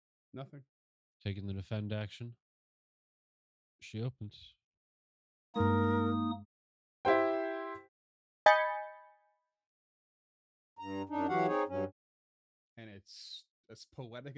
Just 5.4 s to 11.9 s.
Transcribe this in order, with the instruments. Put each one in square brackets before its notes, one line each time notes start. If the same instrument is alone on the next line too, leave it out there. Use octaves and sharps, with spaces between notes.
[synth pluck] G2 G#3 [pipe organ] A#3 D#4 D#6 [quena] A#4
[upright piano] E4 G4 C5 G5
[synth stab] D#5 G#5 B5 G6 A6 C#7
[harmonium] G2 A#5
F#2 D4 D#4
E3 F#3 F#4 G4 F5 F#5
C4 D#4 G#4 C#5
G2 F#3 C#4